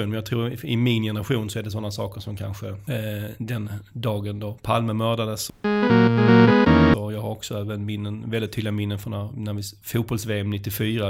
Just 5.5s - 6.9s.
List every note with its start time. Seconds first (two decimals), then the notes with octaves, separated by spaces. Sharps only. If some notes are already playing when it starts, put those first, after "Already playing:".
5.64 G#3
5.82 B3
5.89 A#2 F#3 A#3
6.17 G#3
6.28 F#3 A#3
6.47 G#3 B3
6.66 E2 D#3 A#3 C#4